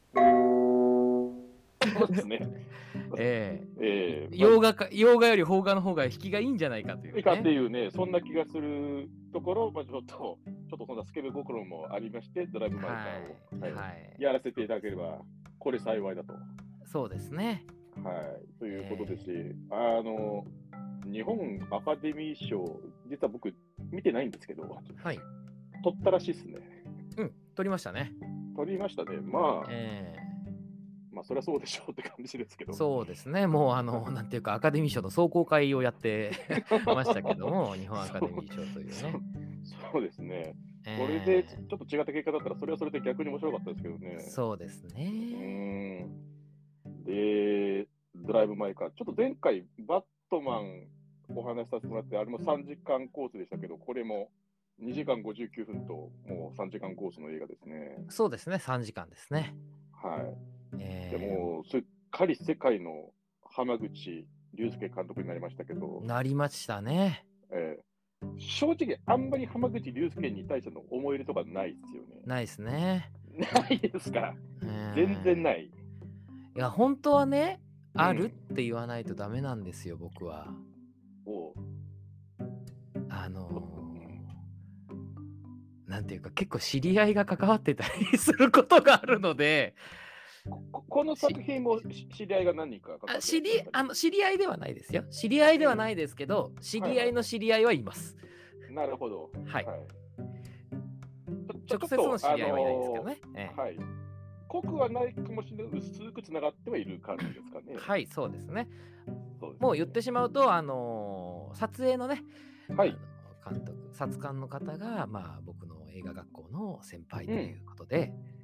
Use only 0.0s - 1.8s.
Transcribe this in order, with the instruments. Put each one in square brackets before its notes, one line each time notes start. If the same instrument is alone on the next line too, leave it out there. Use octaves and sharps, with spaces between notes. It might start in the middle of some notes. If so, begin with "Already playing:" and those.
[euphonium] B2 [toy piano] G4 F5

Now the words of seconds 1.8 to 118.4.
うですね。ええー、え洋画か、洋画より邦画の方が引きがいいんじゃないかという、ね。かっていうね、そんな気がするところ、まあ、ちょっと、ちょっとそんなスケベ心もありまして、ドライブ・マイ・カーを、はい。はいはい。やらせていただければ、これ幸いだと。そうですね。はい、ということですし、あの、日本アカデミー賞、実は僕、見てないんですけど、はい。取ったらしいですね。うん、撮りましたね。取りましたね。まあ、えまあ、そりゃそうでしょうって感じですけど。えそうですね。もう、あの、 なんていうか、アカデミー賞の壮行会をやってましたけども、日本アカデミー賞というね。そうですね。えこれえでちょっと違った結果だったら、それはそれで逆に面白かったですけどね。そうですうね。ーん。で、ドライブ・マイ・カー、ちょっと前回、バットマン お話しさせてもらって、あれも3時間コースでしたけど、これも 2時間59分と、もう3時間コースの映画ですね。そうですね。3時間ですね。はい。えでも、すっかり世界の浜口竜介監督になりましたけどえ、なりましたね。えー正直、あんまり浜口竜介に対しての思い入れとかないですよね。ないですね。ないですか？ええ全然ない。いや、本当はね、うんあるって言わないとダメなんですよ、僕は。おうあのーなんていうか、結構知り合いが関わってたりすることがあるので、ここの作品もし知り合いが何人か関わってあ知りあの知り合いではないですよ。知り合いではないですけど、知り合いの知り合いはいます。なるほど。はい直接の知り合いはいないですけど。ね。はい。濃くはないかもしれない、薄くつながってはいる感じですかね。はい、そうですね。そうですねもう言ってしまうと、あのー撮影のね、はい監督、撮監の方が、まあ、僕の映画学校の先輩ということで、